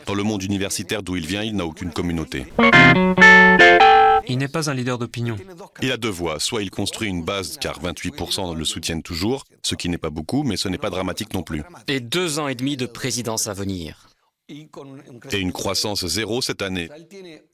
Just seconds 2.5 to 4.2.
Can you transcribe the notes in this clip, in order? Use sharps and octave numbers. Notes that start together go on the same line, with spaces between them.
A#3 C#5
E2 C3 D#4 F4
F#3
F#3 A4
F4 A4 C5 F5
A4 G5 G#5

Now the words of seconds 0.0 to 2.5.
Dans le monde universitaire d'où il vient, il n'a aucune communauté.